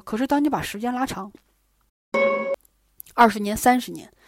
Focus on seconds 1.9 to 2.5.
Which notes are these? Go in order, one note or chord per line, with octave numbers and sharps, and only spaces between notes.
C#5